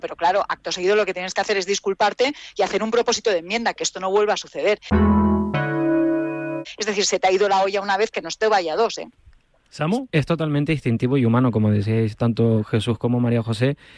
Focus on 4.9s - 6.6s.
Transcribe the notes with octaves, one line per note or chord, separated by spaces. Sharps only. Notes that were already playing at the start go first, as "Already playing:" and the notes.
E2 G#3 A3 F#4 B5
D3 E4 C#5 D#5 F#6 D#7